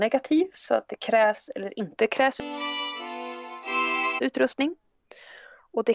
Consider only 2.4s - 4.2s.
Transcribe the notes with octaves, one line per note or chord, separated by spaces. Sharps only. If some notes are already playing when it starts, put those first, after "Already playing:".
Already playing: B3 D4 A4
B5 D6
B3 F4 A4
B3 E4 G4 C6 E6